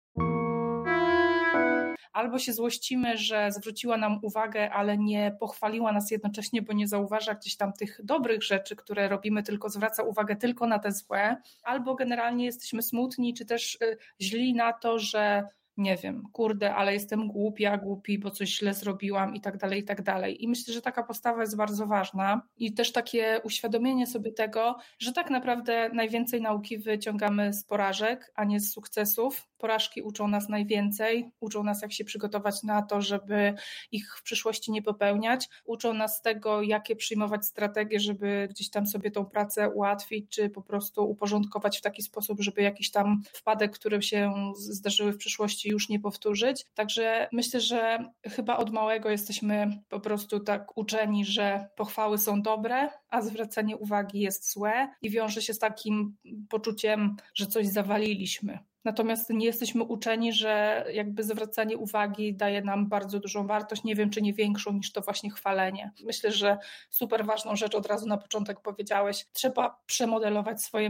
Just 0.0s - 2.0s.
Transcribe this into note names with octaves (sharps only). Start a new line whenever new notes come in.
E2 A#3 C#6
E4 F4
B3 D4 E4 F#5